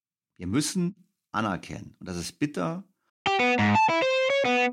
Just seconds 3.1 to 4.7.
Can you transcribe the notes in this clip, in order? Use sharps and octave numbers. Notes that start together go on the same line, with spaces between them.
G4
B3
G#2
A5
E4
C5
C#5
B3